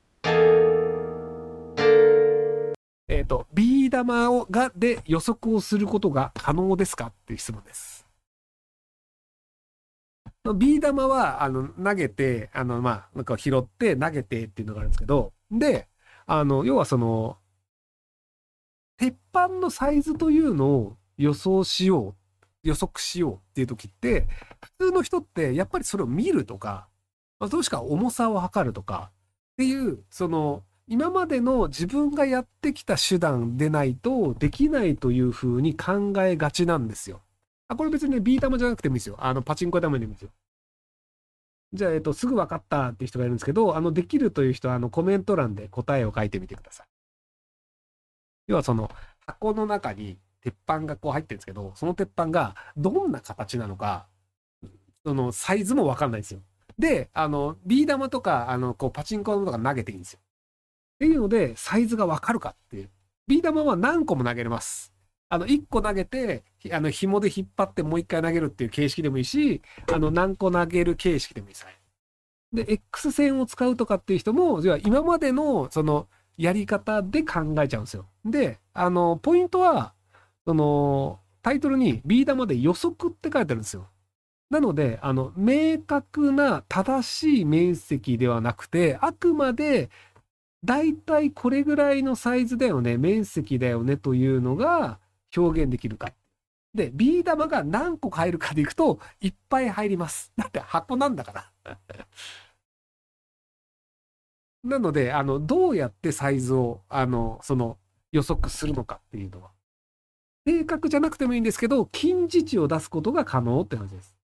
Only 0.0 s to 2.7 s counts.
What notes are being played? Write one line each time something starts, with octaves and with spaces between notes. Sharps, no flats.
E2 A#3 D#4 A4 G#5 A5
D3 A#3 A#4 D5 A5